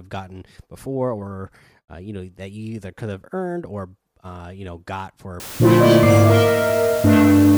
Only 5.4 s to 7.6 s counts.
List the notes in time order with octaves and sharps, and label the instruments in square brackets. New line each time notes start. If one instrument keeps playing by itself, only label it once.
[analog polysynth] A#2 D3 F3 A3 E4 F4
A3 A#3 E4 D5 D#5
G#2 A#3 D6 C7
A#4 D#5 E5
G2 A3 D4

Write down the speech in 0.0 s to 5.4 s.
have gotten before, or uh, you know that you either could have earned or uh, you know, got for